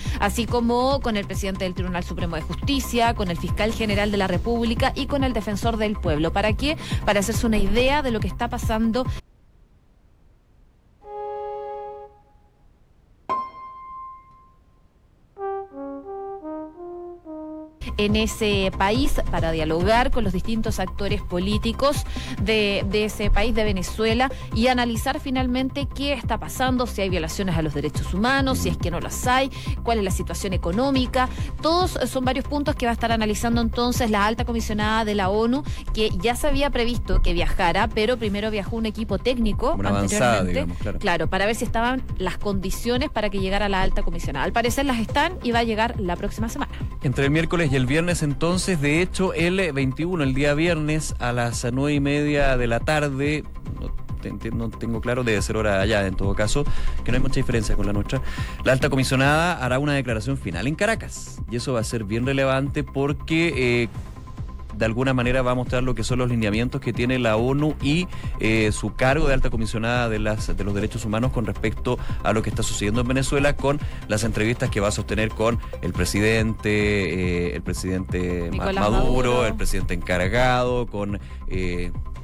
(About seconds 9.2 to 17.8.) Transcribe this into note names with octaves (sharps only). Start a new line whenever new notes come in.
G#4 C#5
C6
G4
C#4
G4
D#4
F4
D#4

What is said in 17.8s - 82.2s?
en ese país, para dialogar con los distintos actores políticos de, ese país, de Venezuela, y analizar finalmente qué está pasando, si hay violaciones a los derechos humanos, si es que no las hay, cuál es la situación económica. Todos son varios puntos que va a estar analizando entonces la alta comisionada de la ONU, que ya se había previsto que viajara, pero primero viajó un equipo técnico Una avanzada, digamos, claro. claro, para ver si estaban las condiciones para que llegara la alta comisionada. Al parecer las están y va a llegar la próxima semana. Entre el miércoles y el viernes entonces, de hecho, el 21, el día viernes a las nueve y media de la tarde. No, tengo claro, debe ser hora allá en todo caso, que no hay mucha diferencia con la nuestra. La alta comisionada hará una declaración final en Caracas y eso va a ser bien relevante porque eh, de alguna manera va a mostrar lo que son los lineamientos que tiene la ONU y eh, su cargo de alta comisionada de, las, de los derechos humanos con respecto a lo que está sucediendo en Venezuela, con las entrevistas que va a sostener con el presidente, eh, el presidente Maduro, Maduro, el presidente encargado, con eh,